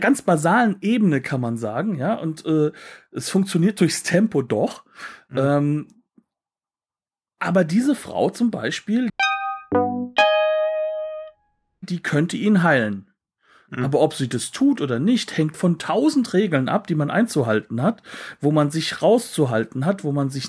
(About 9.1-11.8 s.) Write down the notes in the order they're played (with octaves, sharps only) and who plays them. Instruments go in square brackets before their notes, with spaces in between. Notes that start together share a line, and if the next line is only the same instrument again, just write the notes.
[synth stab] G5 D#6
G2 B3
[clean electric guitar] D#5 [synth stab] G#5